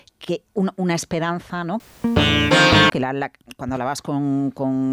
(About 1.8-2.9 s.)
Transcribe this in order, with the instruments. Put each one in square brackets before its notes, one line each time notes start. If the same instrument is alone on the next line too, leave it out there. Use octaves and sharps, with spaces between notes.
[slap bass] A#3
[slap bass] E2 A2 [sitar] D3
[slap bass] D3 [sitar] D#3 F3 C4
[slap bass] G1 G#2 G3 [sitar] D#3 A3